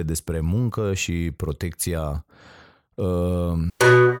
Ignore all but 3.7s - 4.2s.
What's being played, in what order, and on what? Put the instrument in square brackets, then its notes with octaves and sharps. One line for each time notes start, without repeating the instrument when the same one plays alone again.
[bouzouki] B2